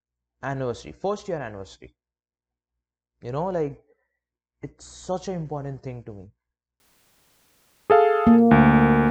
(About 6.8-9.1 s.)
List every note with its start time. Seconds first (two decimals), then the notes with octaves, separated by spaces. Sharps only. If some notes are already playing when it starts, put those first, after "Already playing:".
7.90 G#4 A4 F5
8.27 A#3
8.51 D2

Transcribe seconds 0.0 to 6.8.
anniversary, first year anniversary. You know, like it's such an important thing to me